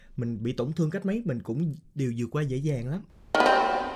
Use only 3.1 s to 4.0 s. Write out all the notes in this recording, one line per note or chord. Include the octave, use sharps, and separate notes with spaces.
D#3
B3
C4